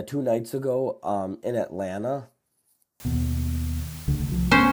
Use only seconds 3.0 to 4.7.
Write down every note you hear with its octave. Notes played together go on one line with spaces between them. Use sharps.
D#2 B2
C#2 D3 A3
C2 F3
A3 B3 C#4 D4 C5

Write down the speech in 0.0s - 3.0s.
two nights ago um, in Atlanta.